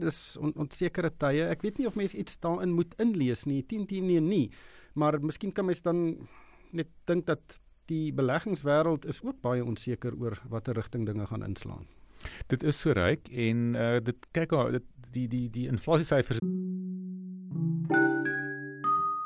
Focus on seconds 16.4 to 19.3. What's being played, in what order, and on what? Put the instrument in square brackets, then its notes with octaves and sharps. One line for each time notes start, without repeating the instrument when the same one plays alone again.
[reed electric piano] F#3
C#3 E3
[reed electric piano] C#3 D4 G4 [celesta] E4 G5 F#6
[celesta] G#6
D#6